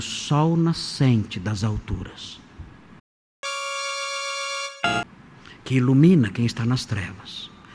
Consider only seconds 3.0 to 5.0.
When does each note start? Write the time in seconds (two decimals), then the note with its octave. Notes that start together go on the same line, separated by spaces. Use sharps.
3.43 C#5 D6 F6
4.84 B1 A2 G#4 F5 E6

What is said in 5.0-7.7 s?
que ilumina quem está nas trevas